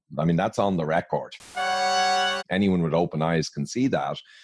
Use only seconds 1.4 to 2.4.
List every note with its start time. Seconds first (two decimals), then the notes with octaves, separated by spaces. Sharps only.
1.56 G3 C#5 F#5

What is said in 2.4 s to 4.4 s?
Anyone with open eyes can see that.